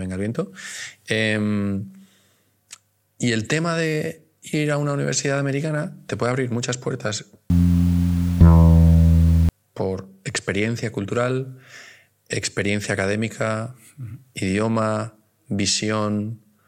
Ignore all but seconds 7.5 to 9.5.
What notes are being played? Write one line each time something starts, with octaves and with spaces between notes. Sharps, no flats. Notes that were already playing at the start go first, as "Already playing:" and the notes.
Already playing: F2
E2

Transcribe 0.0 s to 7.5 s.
venga el viento. Em, y el tema de ir a una universidad americana te puede abrir muchas puertas